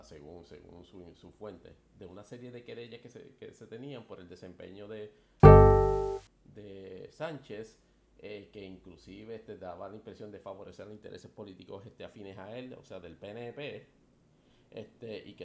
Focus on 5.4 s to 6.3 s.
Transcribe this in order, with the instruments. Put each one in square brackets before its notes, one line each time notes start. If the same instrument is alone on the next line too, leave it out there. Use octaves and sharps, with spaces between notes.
[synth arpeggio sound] G1 [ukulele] G4 A4 D#5